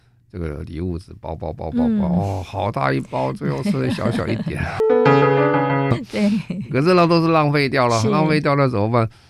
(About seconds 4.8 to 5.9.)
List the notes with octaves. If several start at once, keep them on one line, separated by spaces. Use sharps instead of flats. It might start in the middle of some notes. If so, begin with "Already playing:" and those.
Already playing: A4
B3
C#3
C#3 G#4 B4
D4
C#3
C#3